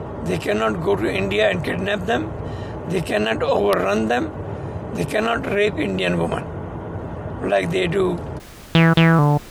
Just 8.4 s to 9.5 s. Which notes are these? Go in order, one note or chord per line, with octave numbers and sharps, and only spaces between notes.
E3
E3
D3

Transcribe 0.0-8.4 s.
they cannot go to India and kidnap them, they cannot overrun them, they cannot rape Indian women like they do